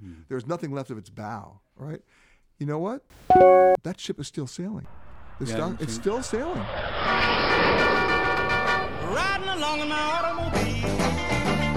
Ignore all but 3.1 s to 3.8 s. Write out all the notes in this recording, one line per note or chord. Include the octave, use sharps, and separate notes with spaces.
F#5
F#4
C#5